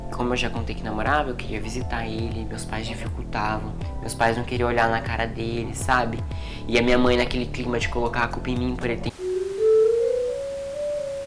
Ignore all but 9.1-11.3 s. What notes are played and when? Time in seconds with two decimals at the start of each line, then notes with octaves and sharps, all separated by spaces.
9.19 F#4
9.34 G4
9.58 A4
9.81 A#4
9.99 C5
10.04 B4
10.27 C#5
10.73 D5
10.97 C#5